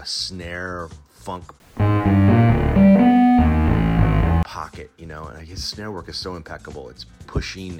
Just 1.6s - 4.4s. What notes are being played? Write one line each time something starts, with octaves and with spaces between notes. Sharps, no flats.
G#2
G2
A#2
D1
G3
B3
D#2
A1
G#1
E2